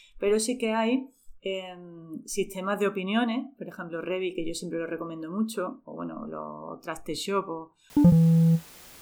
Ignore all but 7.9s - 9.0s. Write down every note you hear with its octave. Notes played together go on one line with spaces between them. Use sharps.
D4
F3
E3